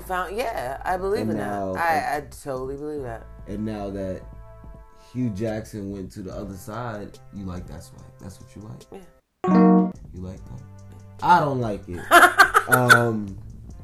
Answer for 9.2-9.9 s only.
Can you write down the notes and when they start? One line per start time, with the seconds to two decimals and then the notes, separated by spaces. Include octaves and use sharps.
9.44 F#4
9.48 F#3
9.51 D#4
9.55 A#3